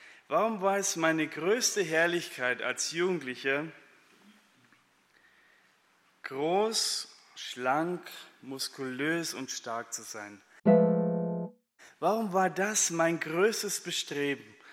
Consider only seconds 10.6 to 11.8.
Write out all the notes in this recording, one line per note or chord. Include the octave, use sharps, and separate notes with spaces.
F3 G#3 A3 B4 E5 F5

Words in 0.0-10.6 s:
Warum war es meine größte Herrlichkeit als Jugendlicher, groß, schlank, muskulös und stark zu sein?